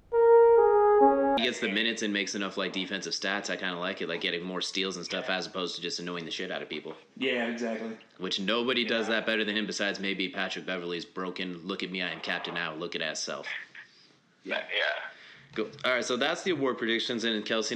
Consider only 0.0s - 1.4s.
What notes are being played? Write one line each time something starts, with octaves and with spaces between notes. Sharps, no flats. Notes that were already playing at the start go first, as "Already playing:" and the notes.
A#4
G#4
C#4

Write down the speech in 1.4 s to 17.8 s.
gets the minutes and makes enough like defensive stats, I kind of like it. Like getting more steals and stuff as opposed to just annoying the shit out of people. Yeah, exactly. Which nobody does that better than him besides maybe Patrick Beverley's broken. Look at me, I am captain now. Look at ass self. Yeah. yeah. Go. All right, so that's the award predictions, and Kelsey